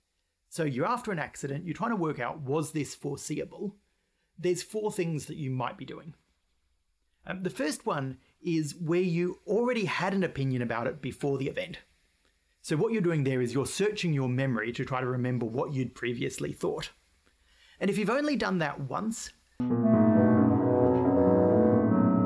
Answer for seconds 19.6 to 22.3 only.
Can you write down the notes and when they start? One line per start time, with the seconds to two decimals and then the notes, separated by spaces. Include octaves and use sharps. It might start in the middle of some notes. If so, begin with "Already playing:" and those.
Already playing: B2
19.70 A#2
19.81 A3
19.93 G#2
20.15 G2 B2
20.38 F#2
20.49 B2
20.60 F#2
20.82 F2 F#3
21.05 F#2
21.15 B2
21.27 G#2
21.49 A2 A3
21.67 A2
21.72 A#2
21.83 F#3
21.94 B2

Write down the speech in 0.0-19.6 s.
So you're after an accident, you're trying to work out was this foreseeable? There's four things that you might be doing. Um, the first one is where you already had an opinion about it before the event. So what you're doing there is you're searching your memory to try to remember what you'd previously thought. And if you've only done that once,